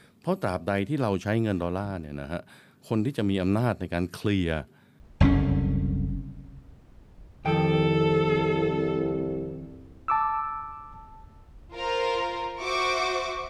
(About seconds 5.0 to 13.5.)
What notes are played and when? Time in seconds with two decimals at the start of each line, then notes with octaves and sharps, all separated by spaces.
5.20 F#1 C2 D3 C#4
7.45 C2 F2 D#3 A4 G5
10.08 A5 D6 E6
11.73 F4 A#4 C5
12.59 F#4 C5 E5 C#6 D6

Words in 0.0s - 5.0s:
เพราะตราบใดที่เราใช้เงินดอลลาร์เนี่ยนะฮะคนที่จะมีอำนาจในการเคลียร์